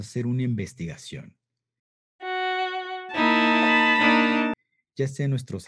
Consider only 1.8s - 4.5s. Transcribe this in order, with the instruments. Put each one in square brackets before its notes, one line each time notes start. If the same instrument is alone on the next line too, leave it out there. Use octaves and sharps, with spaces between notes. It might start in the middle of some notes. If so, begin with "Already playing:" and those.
[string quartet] F#4
[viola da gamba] A#3 D#4 [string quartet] E4 [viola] A5
[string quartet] B5
[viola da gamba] A#3 D4 D#4